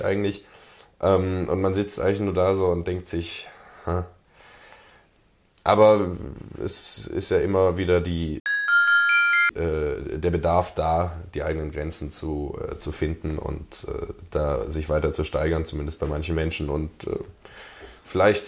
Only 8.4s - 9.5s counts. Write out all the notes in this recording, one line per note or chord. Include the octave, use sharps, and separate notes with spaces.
G#6
F6
F6
D7
C7